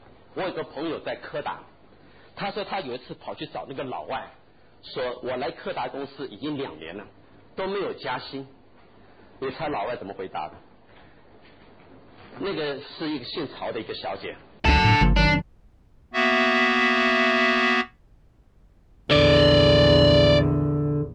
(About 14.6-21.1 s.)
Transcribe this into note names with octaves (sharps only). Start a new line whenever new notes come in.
F#1 C#2 F#2 D3 D4 A4
A2
G1 C#3 F3 A#3
F1 D#3 F#3 D4
A#3 B3 F#4 E5
A#1 E2 D3 C#5 D5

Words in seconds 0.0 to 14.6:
我有个朋友在柯达，他说他有一次跑去找那个老外。说我来柯达公司已经两年了，都没有加薪。你猜老外怎么回答的？那个是一个姓曹的一个小姐，